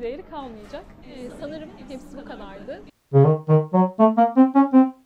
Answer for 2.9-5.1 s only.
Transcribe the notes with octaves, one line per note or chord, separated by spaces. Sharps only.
C#3
D#3
D#3
F#3
A3
A#3
C4
C#4
C4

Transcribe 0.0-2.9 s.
değeri kalmayacak. E, sanırım hepsi bu kadardı.